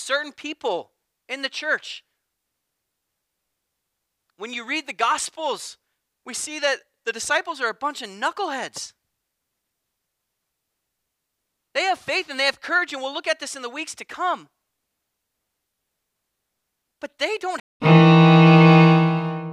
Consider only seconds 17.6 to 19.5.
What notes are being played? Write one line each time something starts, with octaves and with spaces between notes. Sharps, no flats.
D#3 E3